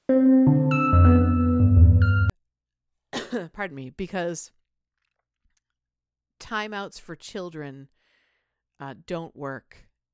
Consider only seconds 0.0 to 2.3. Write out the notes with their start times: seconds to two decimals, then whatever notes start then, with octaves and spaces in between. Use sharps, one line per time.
0.09 C4
0.47 D3
0.71 E6
0.93 F2
1.05 B3
1.60 G2
1.77 E2
2.02 F6